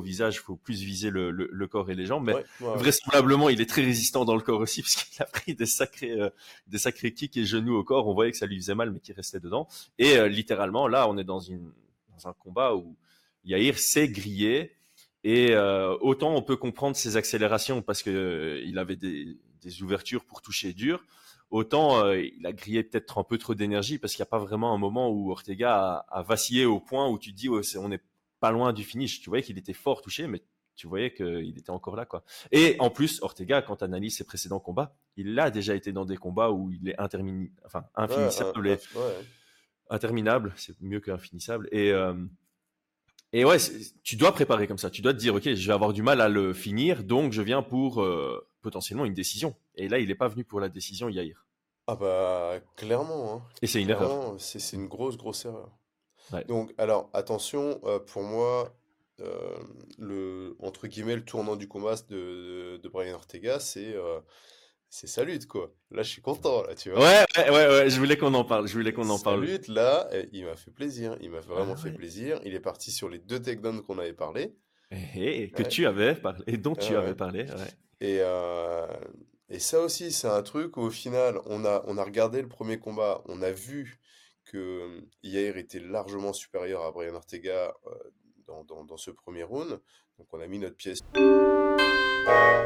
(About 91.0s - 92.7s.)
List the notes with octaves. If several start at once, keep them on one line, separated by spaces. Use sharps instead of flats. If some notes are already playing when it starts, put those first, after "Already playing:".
C#4 D4 G4
C5
A#2 G#4 B4 D#5 C#6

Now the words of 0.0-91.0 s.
au visage, il faut plus viser le, le, corps et les jambes, mais vraisemblablement il est très résistant dans le corps aussi parce qu'il a pris des sacrés, euh, des sacrés kicks et genoux au corps. On voyait que ça lui faisait mal, mais qu'il restait dedans. Et euh, littéralement, là, on est dans, une, dans un combat où Yair s'est grillé. Et euh, autant on peut comprendre ses accélérations parce que euh, il avait des, des, ouvertures pour toucher dur, autant euh, il a grillé peut-être un peu trop d'énergie parce qu'il n'y a pas vraiment un moment où Ortega a, a, vacillé au point où tu te dis on n'est pas loin du finish. Tu voyais qu'il était fort touché, mais tu voyais qu'il était encore là quoi. Et en plus Ortega, quand tu analyses ses précédents combats, il a déjà été dans des combats où il est intermini, enfin infinissable, interminable, c'est mieux qu'infinissable et et ouais, tu dois préparer comme ça. Tu dois te dire, ok, je vais avoir du mal à le finir, donc je viens pour euh, potentiellement une décision. Et là, il n'est pas venu pour la décision, Yair. Ah bah clairement. Hein. Et c'est une erreur. C'est une grosse, grosse erreur. Donc, alors, attention, euh, pour moi, euh, le, entre guillemets, le tournant du combat de, de, Brian Ortega, c'est c'est sa lutte, quoi. Là, je suis content, là, tu vois. Ouais, ouais, ouais, je voulais qu'on en parle, je voulais qu'on en parle. Sa lutte, là, eh, il m'a fait plaisir, il m'a vraiment ah fait plaisir. Il est parti sur les deux takedowns qu'on avait parlé. Et, que tu avais parlé, et dont tu avais parlé. Et, euh, et ça aussi, c'est un truc où au final, on a, on a regardé le premier combat, on a vu que Yair était largement supérieur à Brian Ortega dans, dans, dans, ce premier round. Donc on a mis notre pièce